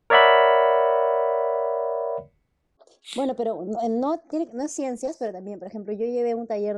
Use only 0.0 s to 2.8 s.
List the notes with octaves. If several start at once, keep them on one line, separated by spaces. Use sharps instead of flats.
A#4 C#5 D5 E5 F#5 B5